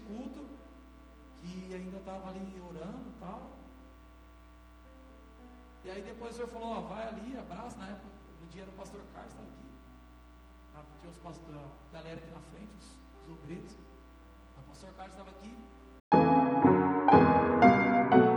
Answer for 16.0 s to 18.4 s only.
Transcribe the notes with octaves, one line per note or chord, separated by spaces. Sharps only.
F2 C#3 E3 A3 G#5
F#2 D3 F#3
G5
F#1 E2 C3 E3 G#3 G#5
C#2 B2 G3 F5
B2 F#3 A3 F#5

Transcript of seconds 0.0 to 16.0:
culto que ainda estava ali orando e tal. E aí depois o Senhor falou, ó, vai ali, abraça, na época, no dia era o pastor Carlos, estava aqui. Ah, tinha os pastor, a galera aqui na frente, os, os obreiros. O pastor Carlos estava aqui.